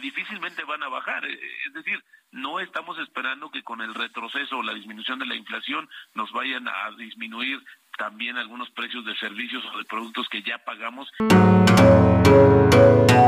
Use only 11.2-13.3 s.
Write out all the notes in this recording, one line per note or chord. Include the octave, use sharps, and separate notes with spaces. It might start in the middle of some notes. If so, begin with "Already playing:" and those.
Already playing: A3
G#2 F#3
A#2
F2 A2
A2 C#3
A2 B3
B2